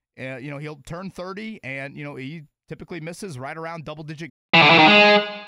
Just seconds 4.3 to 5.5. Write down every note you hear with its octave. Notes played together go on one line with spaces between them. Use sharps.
E3
D3
E3
D#3
G#3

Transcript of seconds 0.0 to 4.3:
Uh, you know, he'll turn 30, and you know he typically misses right around double-digit